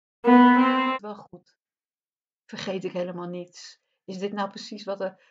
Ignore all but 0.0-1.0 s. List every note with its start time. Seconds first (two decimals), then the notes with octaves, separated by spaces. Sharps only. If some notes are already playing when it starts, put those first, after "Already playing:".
0.25 B3
0.58 C4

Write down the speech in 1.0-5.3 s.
wel goed? Vergeet ik helemaal niets? Is dit nou precies wat de